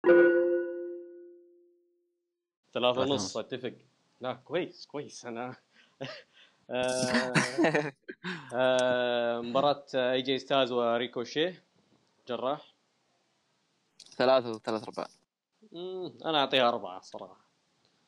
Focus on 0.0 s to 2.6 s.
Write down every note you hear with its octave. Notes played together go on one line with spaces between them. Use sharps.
D#4 F4 C5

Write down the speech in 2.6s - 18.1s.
ثلاثة ثلاثة ونص. أتفق. لا كويس كويس. أنا آه آه مباراة AJ ستايلز وريكوشي جراح. ثلاثة وثلاث ربع. مم، أنا أعطيها أربعة صراحة.